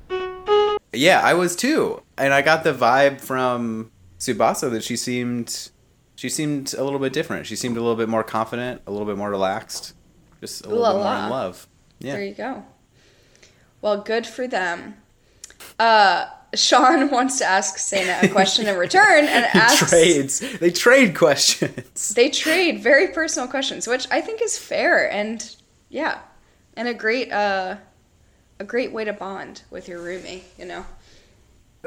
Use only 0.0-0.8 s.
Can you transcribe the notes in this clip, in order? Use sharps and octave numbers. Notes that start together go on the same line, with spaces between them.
F#4
G#4